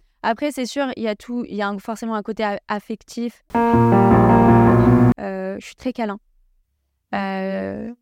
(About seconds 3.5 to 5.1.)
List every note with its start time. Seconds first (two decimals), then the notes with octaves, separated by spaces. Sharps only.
3.55 A#3
3.73 A#2
3.92 G3
4.11 A#1
4.29 A#3
4.48 A#2
4.67 B1
4.86 B2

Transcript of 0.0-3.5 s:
Après, c'est sûr, il y a tout, il y a forcément un côté affectif.